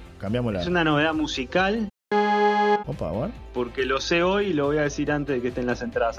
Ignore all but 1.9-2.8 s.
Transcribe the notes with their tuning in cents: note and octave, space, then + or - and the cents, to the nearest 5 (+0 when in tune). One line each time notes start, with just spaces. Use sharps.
G#3 -10 G#4 +5